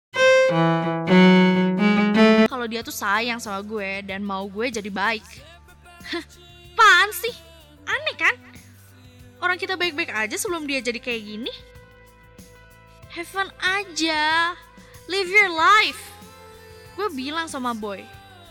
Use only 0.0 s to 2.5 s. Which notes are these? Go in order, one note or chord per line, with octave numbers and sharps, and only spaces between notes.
C5
E3
F#3
G#3
A3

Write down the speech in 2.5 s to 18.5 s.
kalau dia tuh sayang sama gue dan mau gue jadi baik. Apaan sih? Aneh kan? Orang kita baik-baik aja sebelum dia jadi kayak gini have fun aja. Live your life. Gue bilang sama boy